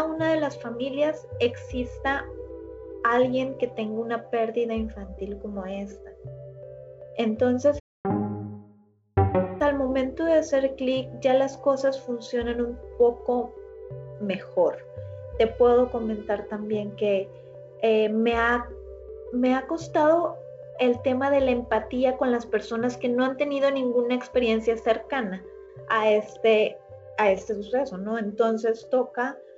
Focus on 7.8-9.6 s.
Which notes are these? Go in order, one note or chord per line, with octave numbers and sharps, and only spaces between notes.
G3
G#2 G#3
G2 G3
F#3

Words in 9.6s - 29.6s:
al momento de hacer clic ya las cosas funcionan un poco mejor. Te puedo comentar también que eh, me, ha, me ha costado el tema de la empatía con las personas que no han tenido ninguna experiencia cercana a este, a este suceso, ¿no? Entonces toca